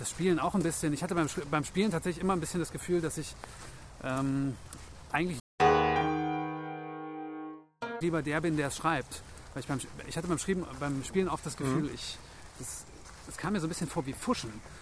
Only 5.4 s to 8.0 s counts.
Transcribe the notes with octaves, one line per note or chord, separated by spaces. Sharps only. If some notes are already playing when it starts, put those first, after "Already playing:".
D#2 G#4 B4 F#5
D#3 G5
A#3